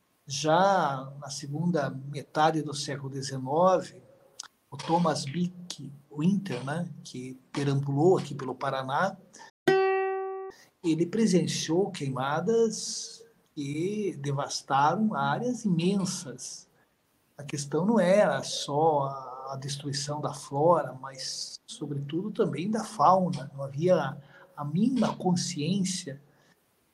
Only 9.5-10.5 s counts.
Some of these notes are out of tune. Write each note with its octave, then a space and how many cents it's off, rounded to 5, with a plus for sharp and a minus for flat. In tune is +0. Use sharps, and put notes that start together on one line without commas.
G4 -40